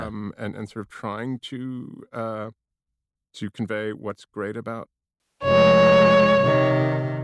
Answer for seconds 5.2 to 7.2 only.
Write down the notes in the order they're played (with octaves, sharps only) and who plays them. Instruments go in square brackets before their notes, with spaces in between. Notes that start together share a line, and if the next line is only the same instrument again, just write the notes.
[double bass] F1 G#3 [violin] C#5
[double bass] C3 D#3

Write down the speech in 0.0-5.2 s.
um, and and sort of trying to uh, to convey what's great about